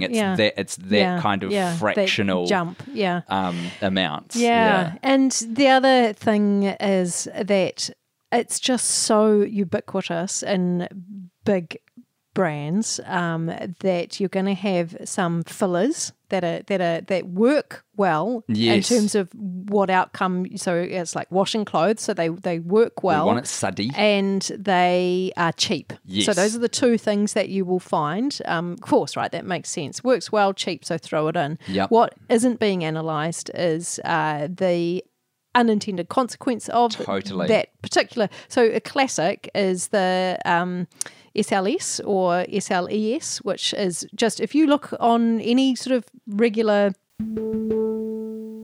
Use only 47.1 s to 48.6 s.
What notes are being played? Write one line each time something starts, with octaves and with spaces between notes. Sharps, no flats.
A3
A4
A3
A4